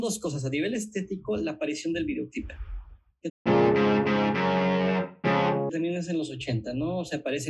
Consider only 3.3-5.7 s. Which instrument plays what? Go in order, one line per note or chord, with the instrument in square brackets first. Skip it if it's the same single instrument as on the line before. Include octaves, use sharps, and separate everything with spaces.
[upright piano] F2 C#3 F3 G#3 [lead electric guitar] A#2
[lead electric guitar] G#2
G#2
F#2
[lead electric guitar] F2 [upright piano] C#3 G#3 C#4 F4 G#4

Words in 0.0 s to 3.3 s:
dos cosas. A nivel estético, la aparición del videoclip que